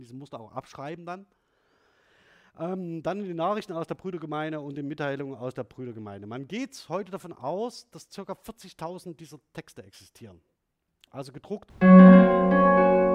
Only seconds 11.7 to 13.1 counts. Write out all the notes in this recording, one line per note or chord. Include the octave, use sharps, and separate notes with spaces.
F#3
C4
A#3
C4
C#4
F#4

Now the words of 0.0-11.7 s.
diese Muster auch abschreiben dann. Ähm, dann die Nachrichten aus der Brüdergemeinde und die Mitteilungen aus der Brüdergemeinde. Man geht heute davon aus, dass ca. 40.000 dieser Texte existieren. Also gedruckt